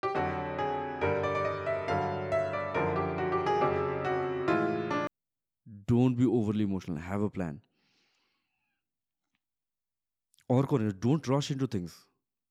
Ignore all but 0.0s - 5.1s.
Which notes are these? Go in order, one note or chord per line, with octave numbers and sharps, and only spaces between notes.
G4
F2 D3 F#3 F#4
G#4
G2 D3 G3 A#4
D5
D5
D#5
E5
G2 D3 F#3 F5
E5
D5
F#2 D3 F3 A#4
G4
F#4
G4
G#4
F2 C#3 F#3 G4
F#4
A2 E3 G#3 F4
D4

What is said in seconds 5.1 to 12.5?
don't be overly emotional have a plan अर्को don't rush into things